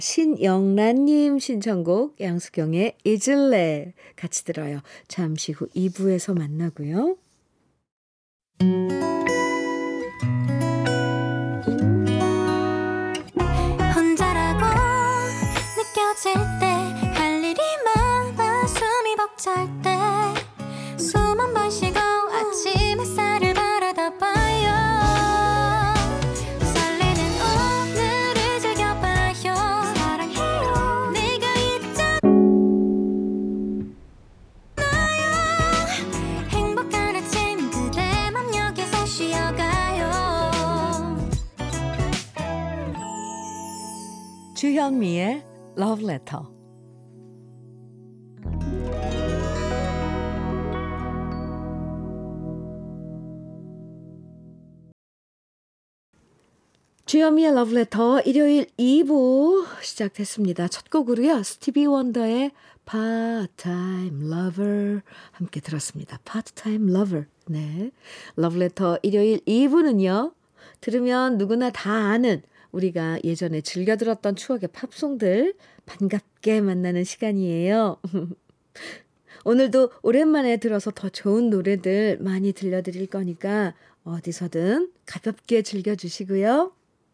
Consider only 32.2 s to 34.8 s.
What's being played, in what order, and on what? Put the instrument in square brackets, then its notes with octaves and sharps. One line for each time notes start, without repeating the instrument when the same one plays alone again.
[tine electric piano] G#3 C#4 F#4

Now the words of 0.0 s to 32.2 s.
신영란님 신청곡 양수경의 잊을래 같이 들어요. 잠시 후 2부에서 만나고요. 혼자라고 느껴질 때 할 일이 많아 숨이 벅찰 때숨한번 쉬고